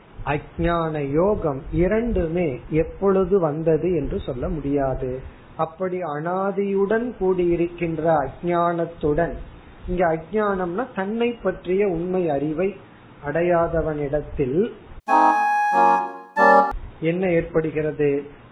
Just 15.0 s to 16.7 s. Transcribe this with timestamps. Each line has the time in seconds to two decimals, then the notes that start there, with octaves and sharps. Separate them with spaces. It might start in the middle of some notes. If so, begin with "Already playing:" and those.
15.08 A3 C4 D#4 G#5
15.72 F#3 A#3 C#4 F4
16.36 G3 A#3 C#4 A5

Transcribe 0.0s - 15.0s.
அஜான யோகம் இரண்டுமே எப்பொழுது வந்தது என்று சொல்ல முடியாது. அப்படி அனாதியுடன் கூடியிருக்கின்ற அஜானத்துடன் இங்க அஜானம்னா தன்னை பற்றிய உண்மை அறிவை அடையாதவனிடத்தில்